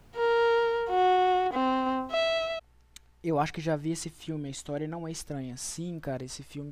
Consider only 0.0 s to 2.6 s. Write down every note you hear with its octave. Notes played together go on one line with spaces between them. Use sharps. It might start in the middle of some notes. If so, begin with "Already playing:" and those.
A#4
F#4
C4
E5